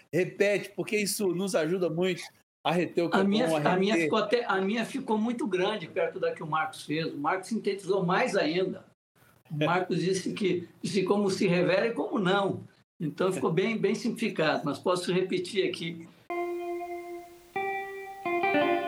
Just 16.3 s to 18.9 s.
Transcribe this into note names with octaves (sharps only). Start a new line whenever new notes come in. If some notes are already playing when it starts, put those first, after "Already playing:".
Already playing: F4
G4
F4
G4
D4
F4